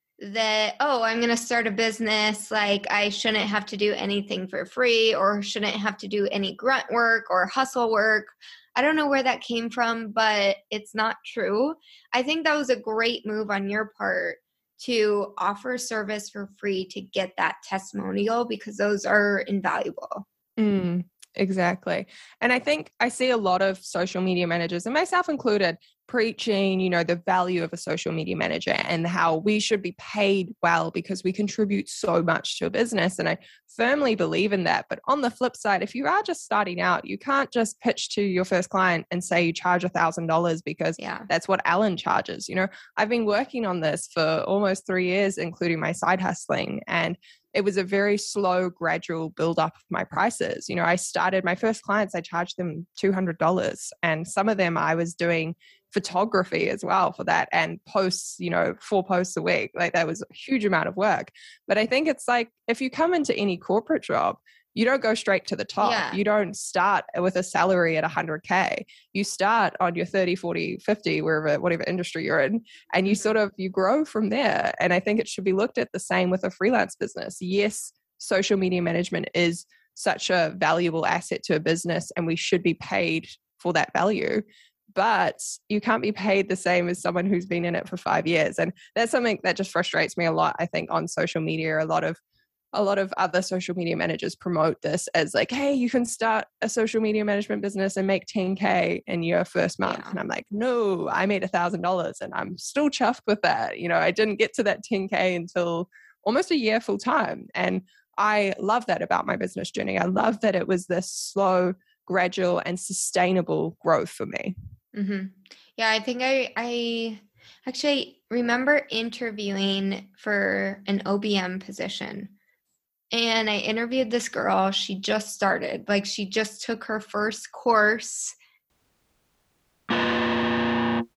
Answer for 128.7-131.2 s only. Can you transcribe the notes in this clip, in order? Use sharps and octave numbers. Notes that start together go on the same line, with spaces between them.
A#3 F4 B4 D#5